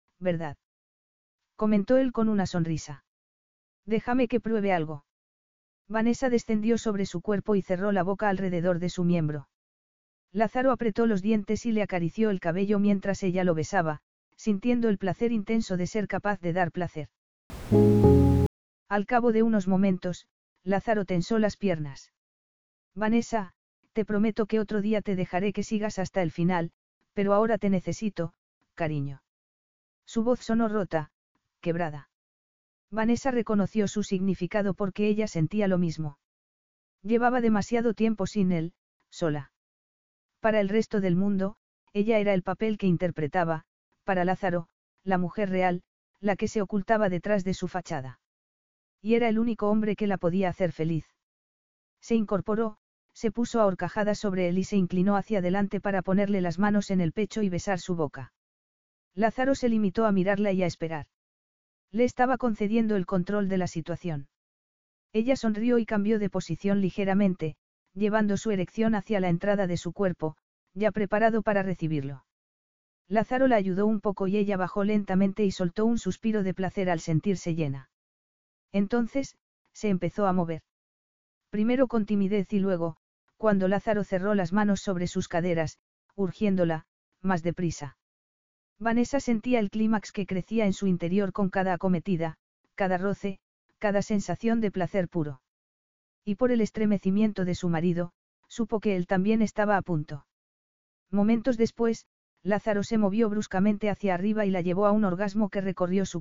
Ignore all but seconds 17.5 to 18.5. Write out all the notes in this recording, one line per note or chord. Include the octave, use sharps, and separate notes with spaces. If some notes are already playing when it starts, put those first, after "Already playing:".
A2 G#3 C#4 E4 G#4
E2 B2 F#3 C#4 G#4